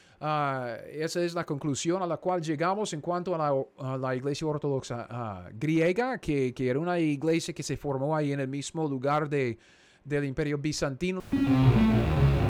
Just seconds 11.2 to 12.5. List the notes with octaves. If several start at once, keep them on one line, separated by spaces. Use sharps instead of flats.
C#4
C3
A#1
A3
A#1
D#2
C#2
G#1